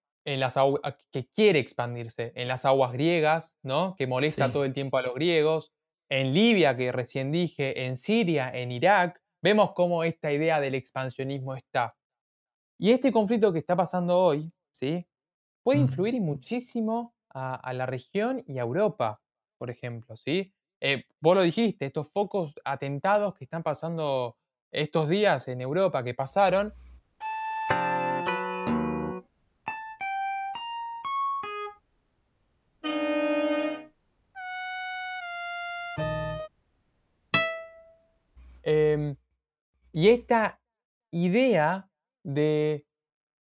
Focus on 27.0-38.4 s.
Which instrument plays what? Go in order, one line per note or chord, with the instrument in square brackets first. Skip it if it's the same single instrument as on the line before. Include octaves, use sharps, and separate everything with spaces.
[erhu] A5
[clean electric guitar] C3 C4 D4 [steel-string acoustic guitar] F3
[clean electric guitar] F#3 B4
[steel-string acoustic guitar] D#2
[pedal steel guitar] A5
G5
A#5
C#6
G#4
[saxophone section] C#3 B3 D#4 [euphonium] D4
[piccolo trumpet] F#5
F5
[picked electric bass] A#1 D#3 [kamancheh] D#5 [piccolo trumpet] A5
[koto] E5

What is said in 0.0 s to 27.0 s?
en las aguas, que quiere expandirse en las aguas griegas, ¿no? Que molesta Sí. todo el tiempo a los griegos, en Libia, que recién dije, en Siria, en Irak, vemos cómo esta idea del expansionismo está. Y este conflicto que está pasando hoy, ¿sí? Puede Mm. influir muchísimo a, a la región y a Europa, por ejemplo, ¿sí? Eh, vos lo dijiste, estos focos atentados que están pasando estos días en Europa que pasaron.